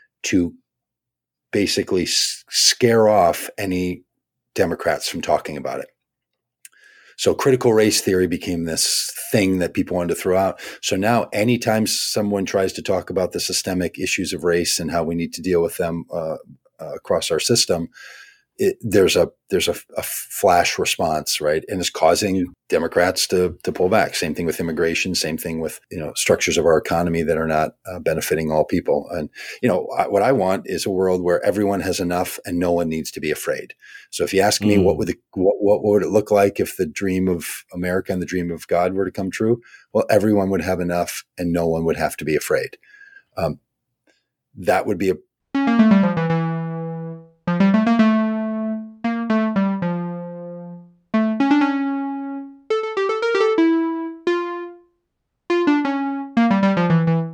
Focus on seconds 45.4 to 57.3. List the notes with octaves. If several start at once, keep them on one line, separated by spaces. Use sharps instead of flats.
C#4
A#3
A3
G3
F3
E3
E3
F3
G3
A3
A#3
A3
A#3
A3
G3
F3
A3
C#4
D4
C#4
A4
A4
G4
A4
A#4
G4
A4
E4
F4
F4
D4
C#4
A#3
G3
G3
F3
E3
E3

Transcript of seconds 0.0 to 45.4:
to basically scare off any Democrats from talking about it. So critical race theory became this thing that people wanted to throw out. So now anytime someone tries to talk about the systemic issues of race and how we need to deal with them uh, uh, across our system, it, there's a there's a, a, flash response, right, and it's causing Democrats to to pull back. Same thing with immigration. Same thing with you know structures of our economy that are not uh, benefiting all people. And you know I, what I want is a world where everyone has enough and no one needs to be afraid. So if you ask me, mm. what would the what, what would it look like if the dream of America and the dream of God were to come true? Well, everyone would have enough and no one would have to be afraid. Um, that would be a